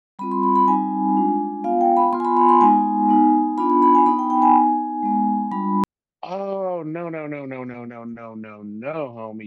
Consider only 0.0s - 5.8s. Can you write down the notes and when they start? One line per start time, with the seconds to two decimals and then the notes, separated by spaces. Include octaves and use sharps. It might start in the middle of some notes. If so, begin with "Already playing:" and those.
0.19 G3 C4 F4 B5
0.31 C6
0.43 B5
0.55 B5
0.67 G3 C4 D#4 G#5
1.16 G#3 D4 F4
1.64 B3 F4 F5
1.81 G5
1.97 B5
2.13 B3 F4 C6
2.20 G#5
2.25 B5
2.37 B5
2.49 C6
2.61 G#3 B3 D#4 G#5
3.09 B3 D#4
3.58 B3 D4 F4 B5
3.70 B5
3.82 B5
3.95 G#5
4.06 B3 D#4 B5
4.19 G5
4.30 G5
4.42 G#5
4.55 B3 D#4
5.03 G#3 B3 D#4
5.51 G3 D4 F4 B5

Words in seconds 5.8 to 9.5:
Oh, no, no, no, no, no, no, no, no, no, homie.